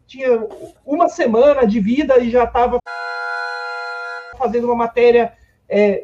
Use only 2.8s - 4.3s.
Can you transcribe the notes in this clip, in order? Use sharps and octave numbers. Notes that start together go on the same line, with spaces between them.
B4 F5 G#5